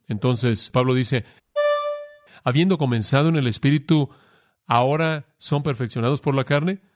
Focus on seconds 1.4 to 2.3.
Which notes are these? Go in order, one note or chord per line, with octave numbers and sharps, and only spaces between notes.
D5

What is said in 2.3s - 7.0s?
habiendo comenzado en el Espíritu, ahora son perfeccionados por la carne.